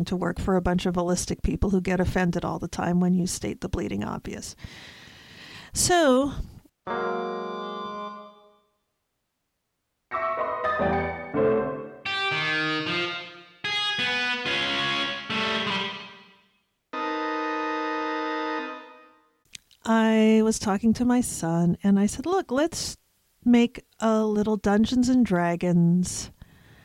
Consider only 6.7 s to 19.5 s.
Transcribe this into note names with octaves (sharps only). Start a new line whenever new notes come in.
F#3 G#3 A#3 D6
E5 C#6 D6 E6 A#6 C#7
B4 D#5 C6
D#5 D#6 A6
E2 G3 D5 G5
C#7
C2 D3 A3 C5 C#5
G4
D#3
F3
G#4
B3
C#4 F4
G3 A3
G3 G#3
C4 D#4 A#4 B4 D#5 A5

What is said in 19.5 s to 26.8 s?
I was talking to my son and I said, Look, let's make a little Dungeons and Dragons